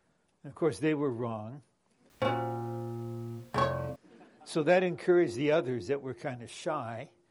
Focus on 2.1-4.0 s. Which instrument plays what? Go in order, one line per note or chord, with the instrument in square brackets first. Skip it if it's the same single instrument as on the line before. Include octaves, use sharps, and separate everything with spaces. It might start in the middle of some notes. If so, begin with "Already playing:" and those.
[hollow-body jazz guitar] A#2 [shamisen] C#4 F#4 [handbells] C5
[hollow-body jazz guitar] C2 F2 [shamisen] A3 C#5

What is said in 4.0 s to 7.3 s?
So that encouraged the others that were kind of shy.